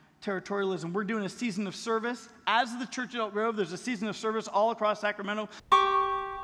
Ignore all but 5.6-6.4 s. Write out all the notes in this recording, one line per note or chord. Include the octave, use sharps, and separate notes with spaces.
G4 C#6 D6